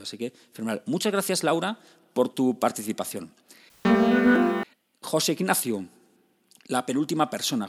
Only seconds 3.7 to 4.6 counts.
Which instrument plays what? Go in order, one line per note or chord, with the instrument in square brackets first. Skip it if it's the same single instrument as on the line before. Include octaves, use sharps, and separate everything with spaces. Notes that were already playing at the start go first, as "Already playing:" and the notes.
[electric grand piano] G3 A3 [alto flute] A#3
[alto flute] A#3
B3
B3
F4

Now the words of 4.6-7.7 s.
José Ignacio, la penúltima persona.